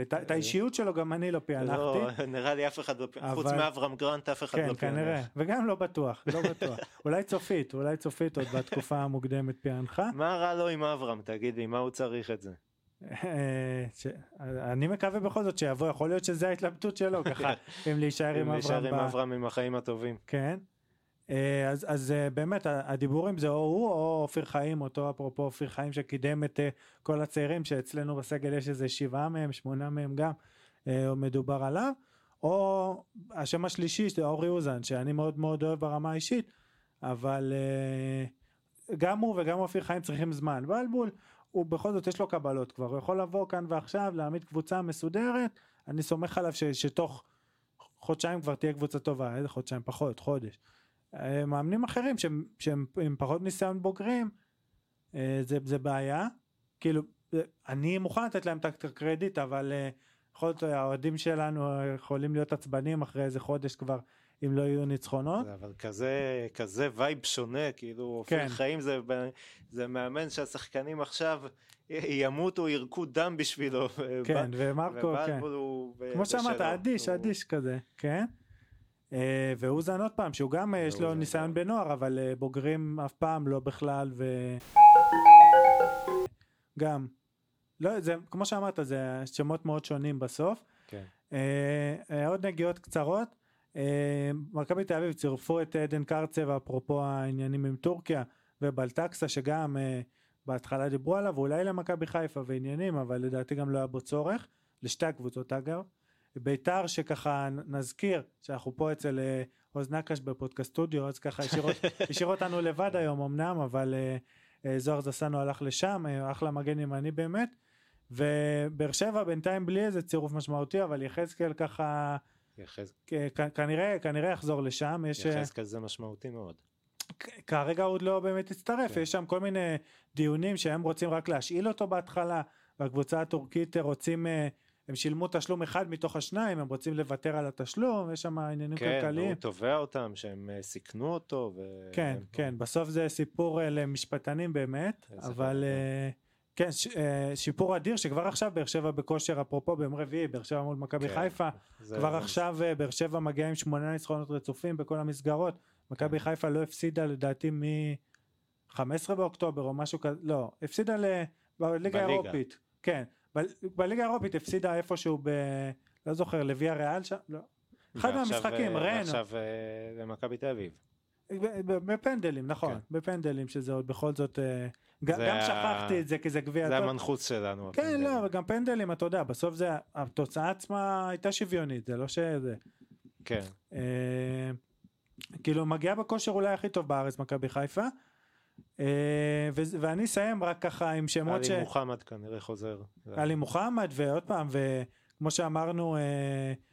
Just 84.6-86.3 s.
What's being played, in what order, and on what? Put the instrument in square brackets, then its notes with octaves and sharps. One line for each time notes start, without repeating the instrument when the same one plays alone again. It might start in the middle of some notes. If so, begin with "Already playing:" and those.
[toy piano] G#5
B4
E4
G#5
F5
C5
G5
B4
F#4